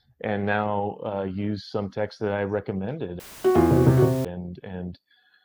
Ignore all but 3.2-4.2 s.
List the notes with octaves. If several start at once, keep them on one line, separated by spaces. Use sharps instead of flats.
F#4
E2 F4
C3
F#4
C3
F#4
C3